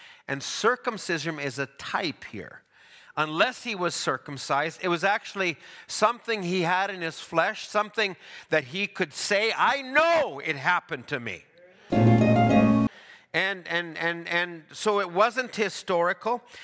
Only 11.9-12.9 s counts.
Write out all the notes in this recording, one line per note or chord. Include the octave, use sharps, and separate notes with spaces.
A#2 A3 C#4 F4
F4
D#5
F5
A#2 A3 C#4 D#5